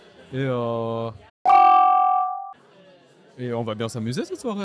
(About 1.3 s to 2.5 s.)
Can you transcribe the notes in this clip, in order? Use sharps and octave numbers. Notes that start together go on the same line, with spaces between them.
F#5 G5 D6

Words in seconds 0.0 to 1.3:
Et,